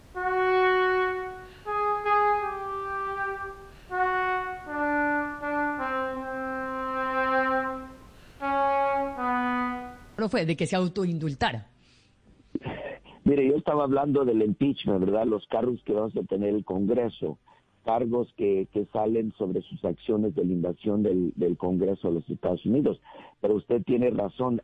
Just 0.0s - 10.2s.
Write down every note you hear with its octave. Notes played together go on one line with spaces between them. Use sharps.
F#4
G#4
G#4
G4
F#4
D4
D4
C4
C4
C#4
B3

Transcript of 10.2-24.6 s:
lo fue, de que se autoindultara. Mire, yo estaba hablando del impeachment, ¿verdad? Los cargos que vamos a tener el Congreso, cargos que, que salen sobre sus acciones de la invasión del, del Congreso de los Estados Unidos. Pero usted tiene razón,